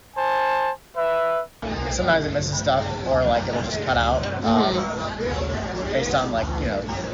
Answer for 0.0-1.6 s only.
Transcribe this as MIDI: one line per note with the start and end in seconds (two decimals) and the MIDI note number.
0.16 0.70 72
0.16 0.70 80
0.16 0.70 81
0.96 1.40 71
0.96 1.40 76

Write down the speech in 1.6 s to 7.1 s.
sometimes it misses stuff, or like it'll just cut out um, based on like you know